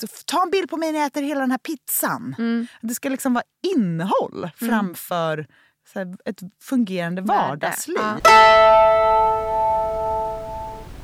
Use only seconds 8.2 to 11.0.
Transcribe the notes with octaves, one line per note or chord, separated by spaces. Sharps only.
A4 E5